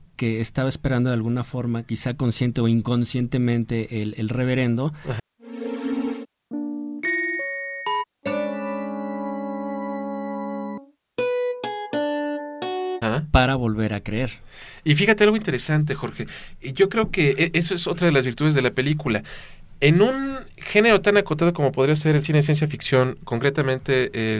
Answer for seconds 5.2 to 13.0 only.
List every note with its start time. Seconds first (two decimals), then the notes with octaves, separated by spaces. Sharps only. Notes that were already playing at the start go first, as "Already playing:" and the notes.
5.37 A#3 C4 C#4 A4 A#4
6.51 A#3 D4
7.03 E4 F4 A#6 C#7
7.39 C#5
7.86 G#4 A5 B5
8.26 G#3 C#4 D4 C#5 B5
11.18 B4
11.64 G#4
11.93 D4
12.62 F#4